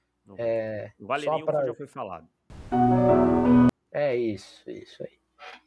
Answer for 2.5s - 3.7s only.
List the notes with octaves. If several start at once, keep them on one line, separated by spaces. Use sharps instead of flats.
B2 F#4 F#5
F#3
D5
E2 E4 E5
E2
B2 B3 B4